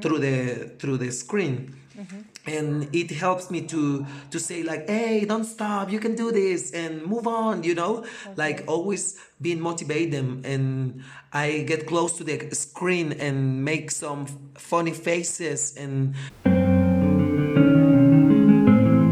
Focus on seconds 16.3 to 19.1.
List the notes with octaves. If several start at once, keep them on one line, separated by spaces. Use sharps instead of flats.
F#2 C4
F#2
F#2
D3
D3
D3
D#3 C#4
D#3
C3
D#3
G#3
G#3
A2 C4
E3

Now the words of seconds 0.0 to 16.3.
through the through the screen. Mm-hmm. And it helps me to to say like, hey, don't stop, you can do this and move on, you know, okay. like always being motivate them. And I get close to the screen and make some funny faces and